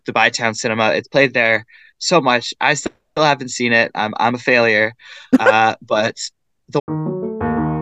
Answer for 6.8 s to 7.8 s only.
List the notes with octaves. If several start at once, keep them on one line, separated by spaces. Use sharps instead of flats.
D#3
F#3
A3
D#2
D#3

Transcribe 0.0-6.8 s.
the Bytown Cinema. It's played there so much. I still haven't seen it. I'm I'm a failure. Uh, but the